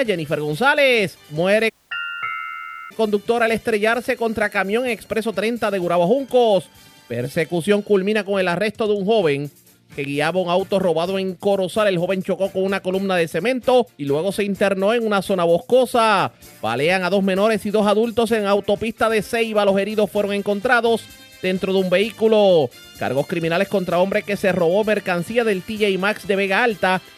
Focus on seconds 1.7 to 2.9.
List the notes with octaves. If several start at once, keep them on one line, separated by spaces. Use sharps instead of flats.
F6 F#6 A6 A#6 E7 F7
E6 A6 C7 C#7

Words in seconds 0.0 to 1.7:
a Jennifer González. Muere